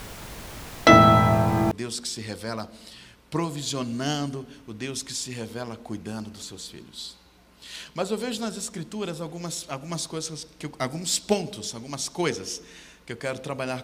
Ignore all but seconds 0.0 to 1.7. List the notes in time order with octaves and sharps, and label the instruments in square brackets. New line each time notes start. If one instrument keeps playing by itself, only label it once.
[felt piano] E1 A2 B6 [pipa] E5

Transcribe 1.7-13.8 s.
Deus que se revela provisionando, o Deus que se revela cuidando dos seus filhos. Mas eu vejo nas Escrituras algumas, algumas coisas, que, alguns pontos, algumas coisas que eu quero trabalhar